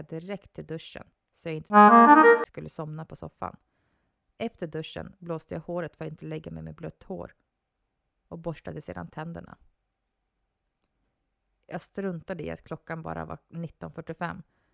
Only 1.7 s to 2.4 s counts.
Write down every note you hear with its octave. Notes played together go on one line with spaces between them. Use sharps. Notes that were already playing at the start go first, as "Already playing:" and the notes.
G#3
A#3
D4
D#4
A#4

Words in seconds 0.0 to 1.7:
jag direkt till duschen så jag inte